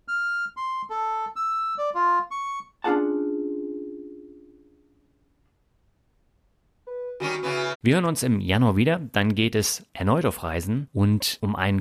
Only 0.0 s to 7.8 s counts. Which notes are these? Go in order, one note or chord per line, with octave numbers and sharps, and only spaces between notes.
F6
C6
A4
E6
D5
F4
C#6
C#4 D4 F4 G#4 F#5 A5
B4
D#3 G3 C#4 F#4
C#3 E3 B3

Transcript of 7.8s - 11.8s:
Wir hören uns im Januar wieder, dann geht es erneut auf Reisen und um einen